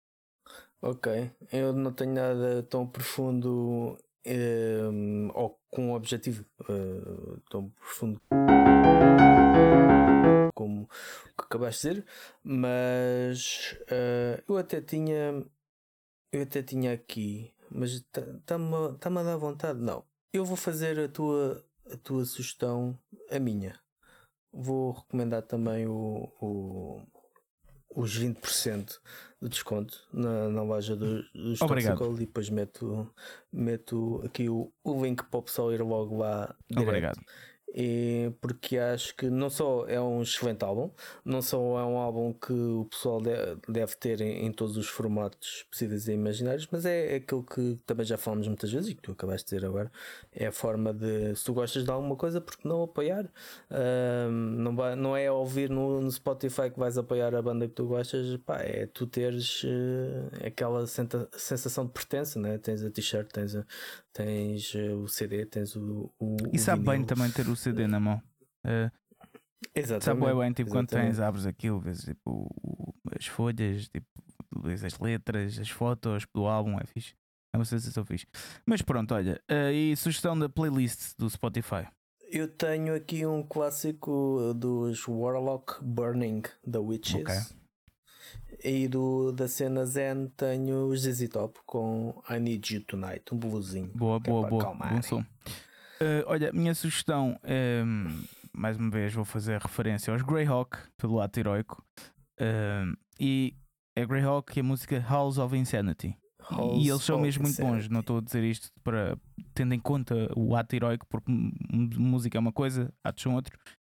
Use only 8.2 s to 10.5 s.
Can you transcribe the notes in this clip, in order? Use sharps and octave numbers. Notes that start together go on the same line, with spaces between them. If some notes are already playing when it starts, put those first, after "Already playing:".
C#3
C#2 F#5
C#2
E3 G5
C#3
C#2 F#5
C#2
E3
C#3
C#2
C#2
E3